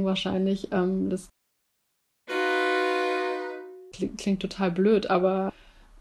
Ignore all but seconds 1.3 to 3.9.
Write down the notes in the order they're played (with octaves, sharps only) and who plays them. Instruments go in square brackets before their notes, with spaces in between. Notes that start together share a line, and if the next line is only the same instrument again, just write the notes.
[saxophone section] D#4 B4 [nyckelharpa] F4 F#4